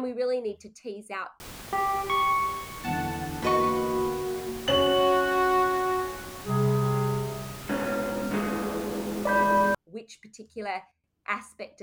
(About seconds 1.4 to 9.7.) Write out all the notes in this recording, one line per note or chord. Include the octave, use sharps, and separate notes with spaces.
G4
C#6
E2 D3 F#5 A5
A#3 F#4 B4 D#5 C#6
C#4 F#4 F#7
C3 G3 G#4
G#2 B2 C#4
E2 A#2 G#3
D5 B5 G6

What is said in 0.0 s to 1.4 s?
we really need to tease out